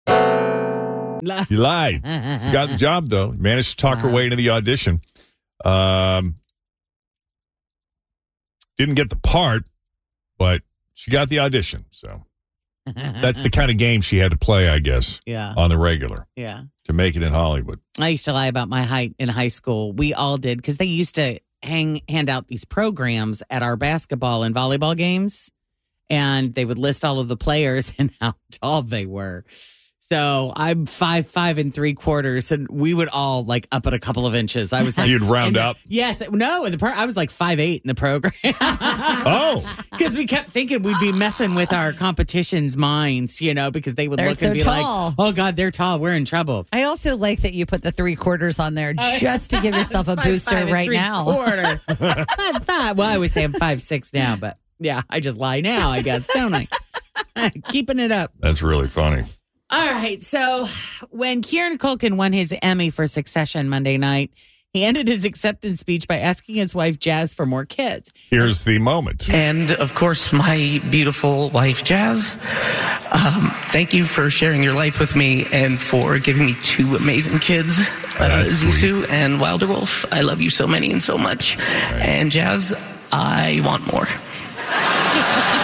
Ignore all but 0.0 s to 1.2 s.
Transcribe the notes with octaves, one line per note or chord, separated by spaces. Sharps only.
C3 F#3 A3 B3